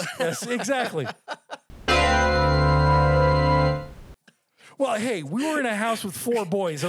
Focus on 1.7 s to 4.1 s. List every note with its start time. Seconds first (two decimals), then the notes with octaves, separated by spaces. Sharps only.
1.88 D2 C4 B4 F5 C7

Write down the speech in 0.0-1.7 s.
yes, yes, exactly.